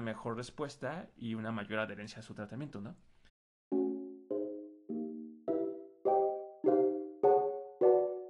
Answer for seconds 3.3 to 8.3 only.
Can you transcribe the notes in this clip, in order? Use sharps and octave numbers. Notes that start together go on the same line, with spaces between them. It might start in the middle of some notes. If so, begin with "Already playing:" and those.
A3 C#4 F#4
D#4 G#4 C5 E5
A#3 D#4 G4
E4 G4 B4 E5
G4 C5 D#5 G5
D#4 G4 C5 F5
G#4 C#5 F#5 A5
F#4 B4 D5 F#5 A5